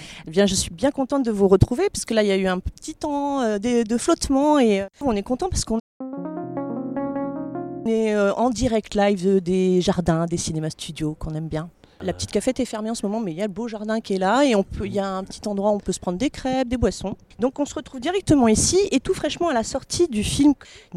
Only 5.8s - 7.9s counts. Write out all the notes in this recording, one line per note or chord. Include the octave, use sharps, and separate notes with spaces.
C4
F3 C#4
D#4
F4
C3
C#4
A#3
C4
C#2 C#4
C#4
F3
D#4
C3
F4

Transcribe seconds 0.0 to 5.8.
Eh bien, je suis bien contente de vous retrouver parce que là, il y a eu un petit temps euh, de, de flottement et euh, on est content parce qu'on